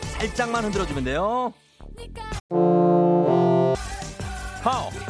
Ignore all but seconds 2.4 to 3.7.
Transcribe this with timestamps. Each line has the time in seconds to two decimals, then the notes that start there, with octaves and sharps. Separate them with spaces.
2.52 D3 F3
3.24 C3 F3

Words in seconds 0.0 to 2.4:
살짝만 흔들어주면 돼요.